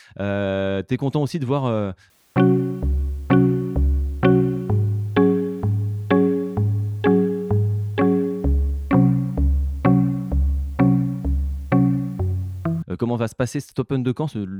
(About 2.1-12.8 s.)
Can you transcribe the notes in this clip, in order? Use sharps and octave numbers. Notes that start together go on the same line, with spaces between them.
C3 F#3 C#4 F#4
C#2
C3 F#3 C#4 F#4
C#2
C3 F#3 C#4 F#4
G#2
F#3 C#4 G#4
G#2
F#3 C#4 G#4
G#2
F#3 C#4 G#4
G#2
F#3 C#4 G#4
C#2
C3 F#3 C#4
C#2
C3 F#3 C#4
C#2
C3 F#3 C#4
C#2
C3 F#3 C#4
F#2
E3